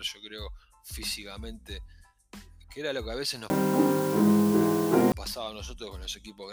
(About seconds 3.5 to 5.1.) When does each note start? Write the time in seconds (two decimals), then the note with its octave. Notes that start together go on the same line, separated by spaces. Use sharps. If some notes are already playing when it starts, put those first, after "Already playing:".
Already playing: D#3 G3 C4
3.73 D#3 G3 C4
4.13 G#2 E3 G#3
4.52 G#2 E3 G#3
4.91 B2 G#3 C4 F4 A#4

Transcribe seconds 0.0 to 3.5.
yo creo, físicamente que era lo que a veces nos